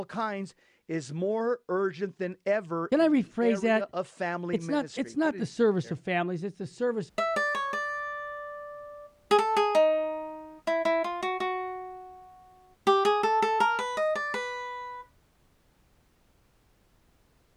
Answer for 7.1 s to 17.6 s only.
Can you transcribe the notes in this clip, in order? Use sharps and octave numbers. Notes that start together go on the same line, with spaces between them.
E5
D5
C#5
D5
G#4
A4
G#4
D#4
E4
E4
F4
F#4
F#4
G4
G#4
A4
A4
A#4
B4
D#5
D5
B4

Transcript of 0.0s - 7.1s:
kinds is more urgent than ever. Can I rephrase that? Of family it's ministry. Not, it's not the service of families; it's the service